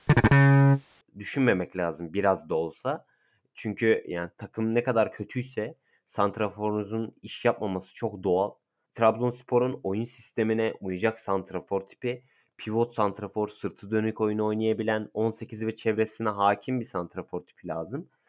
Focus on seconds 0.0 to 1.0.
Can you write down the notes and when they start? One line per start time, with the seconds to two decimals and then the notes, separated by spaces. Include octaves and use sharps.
0.09 D3
0.17 A#2
0.24 G2
0.31 C#3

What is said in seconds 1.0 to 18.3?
düşünmemek lazım biraz da olsa. Çünkü yani takım ne kadar kötüyse santraforunuzun iş yapmaması çok doğal. Trabzonspor'un oyun sistemine uyacak santrafor tipi pivot santrafor, sırtı dönük oyunu oynayabilen, 18 ve çevresine hakim bir santrafor tipi lazım.